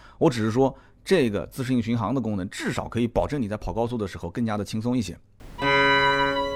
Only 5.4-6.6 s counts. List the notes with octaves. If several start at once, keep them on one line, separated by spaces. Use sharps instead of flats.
C#3 B5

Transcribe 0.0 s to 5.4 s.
我只是说，这个自适应巡航的功能，至少可以保证你在跑高速的时候更加的轻松一些，